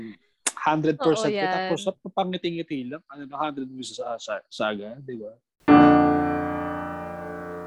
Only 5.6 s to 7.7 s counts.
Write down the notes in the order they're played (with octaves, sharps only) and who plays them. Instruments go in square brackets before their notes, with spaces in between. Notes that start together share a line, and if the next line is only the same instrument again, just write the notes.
[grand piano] F2 D3 A#3 D4